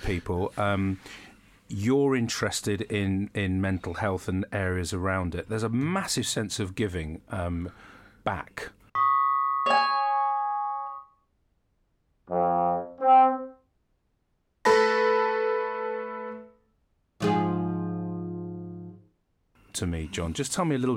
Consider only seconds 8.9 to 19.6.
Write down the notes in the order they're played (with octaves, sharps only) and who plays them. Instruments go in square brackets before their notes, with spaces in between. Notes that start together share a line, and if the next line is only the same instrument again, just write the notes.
[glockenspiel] C#6 D#6 B6
[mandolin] C#5 G#5
[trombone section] F2
C4
[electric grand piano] A3 A4 B4 A5 B5 A#6
[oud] G#2 F3 G#4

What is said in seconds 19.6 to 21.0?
to me, John. Just tell me a little